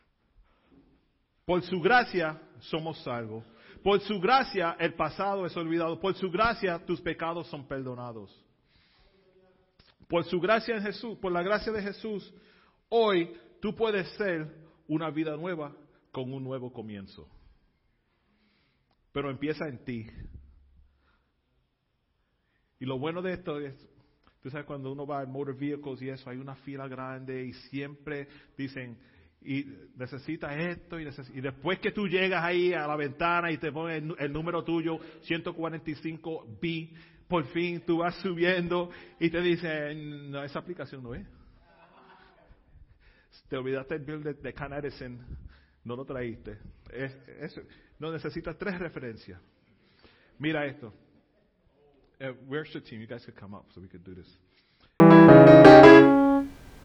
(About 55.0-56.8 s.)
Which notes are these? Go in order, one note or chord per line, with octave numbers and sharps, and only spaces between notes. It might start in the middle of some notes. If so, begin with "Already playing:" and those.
Already playing: E3 G3
E4
C#3 D#4
D#4
C#4 D#4 G4
E4 G#4